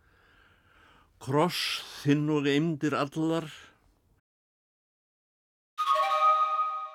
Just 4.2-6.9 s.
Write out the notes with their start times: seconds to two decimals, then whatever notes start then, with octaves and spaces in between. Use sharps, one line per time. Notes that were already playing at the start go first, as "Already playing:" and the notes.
5.78 D#6
5.86 C#6
5.94 D#5
6.02 G5
6.10 D#6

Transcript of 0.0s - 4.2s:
Kross þinn og eimdir allar,